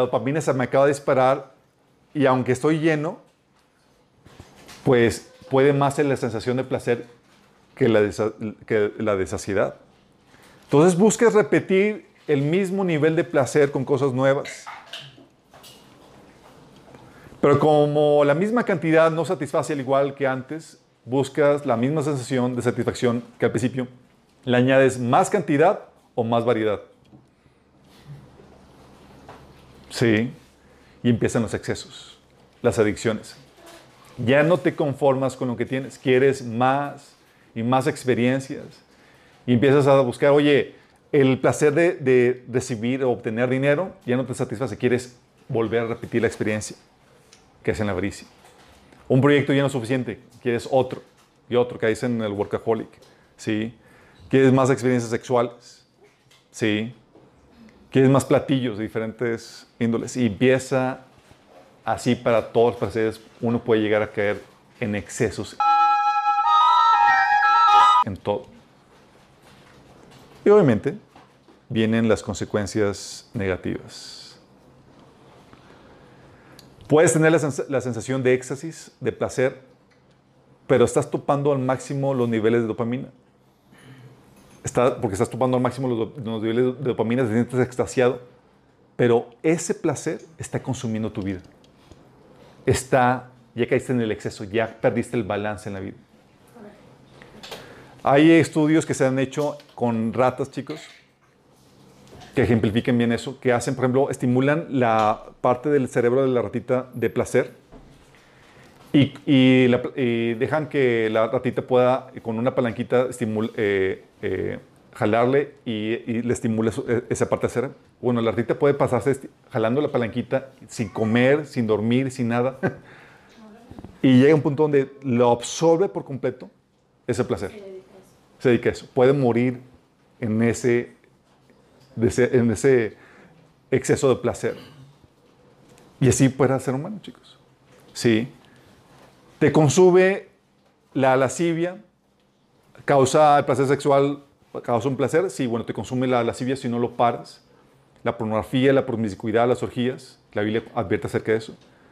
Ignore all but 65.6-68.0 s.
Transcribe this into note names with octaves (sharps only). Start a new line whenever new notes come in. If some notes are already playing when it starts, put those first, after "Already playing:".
Already playing: G#5 E6
A#5 D#6
B5
E6
A#5
G#5
G5 A#6
G#6
G#5
G#5 E6
A#5
G#5 D#6
B5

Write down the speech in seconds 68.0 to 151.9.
en todo. Y obviamente vienen las consecuencias negativas. Puedes tener la, sens- la sensación de éxtasis, de placer, pero estás topando al máximo los niveles de dopamina. Está, porque estás topando al máximo los, los niveles de dopamina, te sientes extasiado, pero ese placer está consumiendo tu vida. Está, ya caíste en el exceso, ya perdiste el balance en la vida. Hay estudios que se han hecho con ratas, chicos, que ejemplifiquen bien eso, que hacen, por ejemplo, estimulan la parte del cerebro de la ratita de placer y, dejan que la ratita pueda, con una palanquita, estimul- eh, eh, jalarle y, y le estimula eh, esa parte cerebro. Bueno, la ratita puede pasarse jalando la palanquita sin comer, sin dormir, sin nada. y llega un punto donde lo absorbe por completo ese placer. Se dedica a eso. Puede morir en ese, en ese exceso de placer. Y así puede el ser humano, chicos. Sí. Te consume la lascivia, causa el placer sexual, causa un placer. Sí, bueno, te consume la lascivia si no lo paras. La pornografía, la promiscuidad, las orgías. La Biblia advierte acerca de eso.